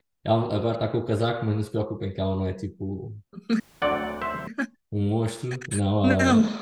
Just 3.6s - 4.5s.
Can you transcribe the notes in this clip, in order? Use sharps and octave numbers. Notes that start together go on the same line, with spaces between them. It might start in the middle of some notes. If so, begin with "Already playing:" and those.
D2 D3 F#3 C4 D5 F#5
C5 E5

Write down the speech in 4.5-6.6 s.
um monstro, não, Não,